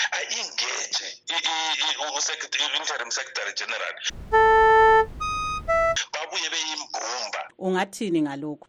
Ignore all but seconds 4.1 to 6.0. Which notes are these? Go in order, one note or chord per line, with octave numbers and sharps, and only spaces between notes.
A4
D#6
E5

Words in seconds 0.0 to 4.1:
a-engage i- i- i- u-secretary- i-interim secretary general